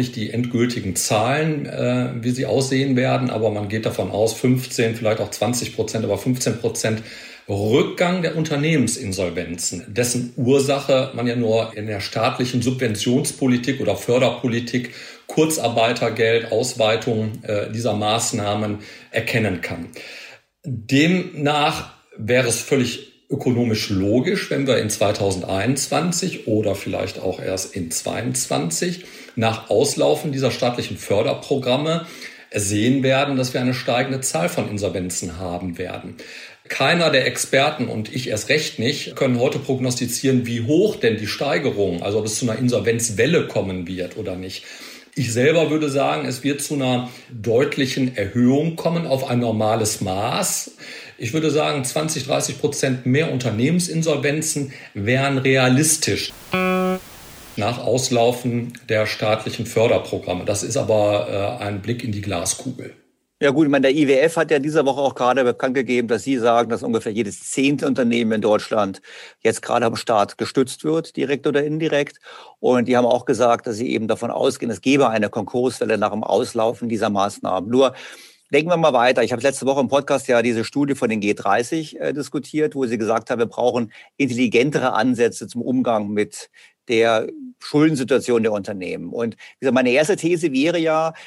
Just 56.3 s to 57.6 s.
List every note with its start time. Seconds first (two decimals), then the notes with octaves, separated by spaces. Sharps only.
56.53 F#3